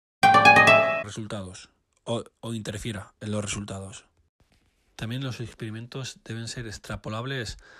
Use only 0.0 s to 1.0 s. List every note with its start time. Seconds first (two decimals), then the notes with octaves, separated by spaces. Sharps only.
0.23 G5
0.34 D5
0.45 G#5
0.56 D#5
0.67 E5